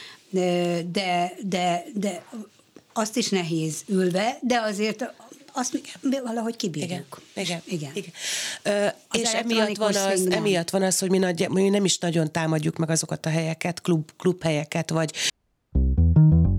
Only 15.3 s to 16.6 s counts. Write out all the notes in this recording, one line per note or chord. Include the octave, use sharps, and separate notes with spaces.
C2
E2
D#3
E2
F#1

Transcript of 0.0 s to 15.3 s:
de, de, de azt is nehéz ülve, de azért azt valahogy kibírjuk. Igen. igen. igen. Ö, és emiatt van, az, emiatt van az, hogy mi, nagy, mi nem is nagyon támadjuk meg azokat a helyeket, klub, klubhelyeket, vagy